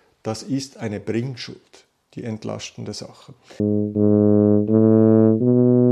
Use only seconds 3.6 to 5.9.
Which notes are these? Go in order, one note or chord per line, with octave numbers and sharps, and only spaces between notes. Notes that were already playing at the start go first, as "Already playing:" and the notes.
Already playing: G#2
G#2
A2
B2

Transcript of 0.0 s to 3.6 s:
das ist eine Bringschuld, die entlastende Sache.